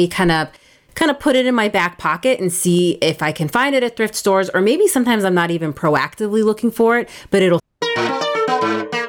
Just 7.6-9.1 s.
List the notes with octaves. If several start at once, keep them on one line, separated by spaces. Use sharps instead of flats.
A#4
A2
C4
D5
A4
B3
G#2
A#3